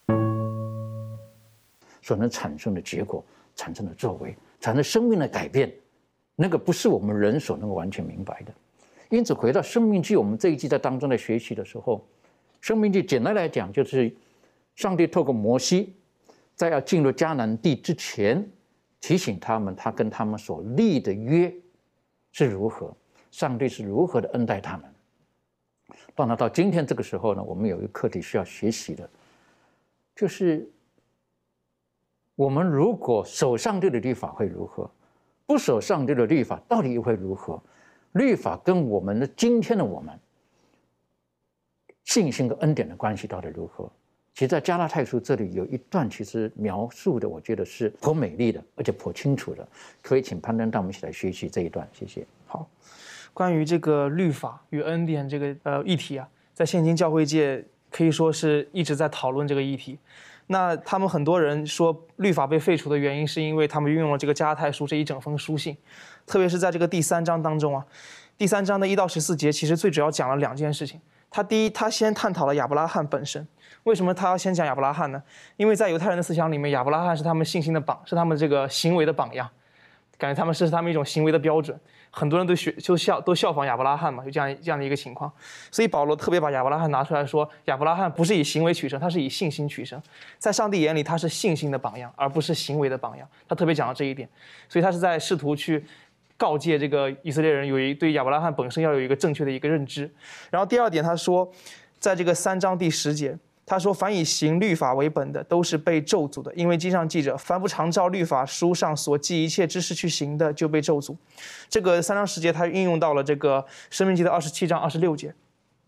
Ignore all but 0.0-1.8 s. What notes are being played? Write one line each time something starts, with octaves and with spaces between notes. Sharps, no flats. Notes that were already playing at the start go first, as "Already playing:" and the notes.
A2 C#5